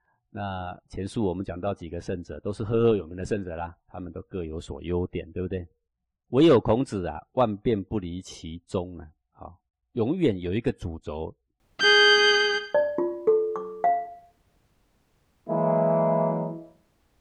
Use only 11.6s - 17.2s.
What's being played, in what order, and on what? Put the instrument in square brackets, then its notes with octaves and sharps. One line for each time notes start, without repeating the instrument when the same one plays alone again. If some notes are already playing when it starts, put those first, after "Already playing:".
[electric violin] G#4 G6
[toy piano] D5
F4
A4
D6
F5
[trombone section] E3 F#3 G#3 A#3 E4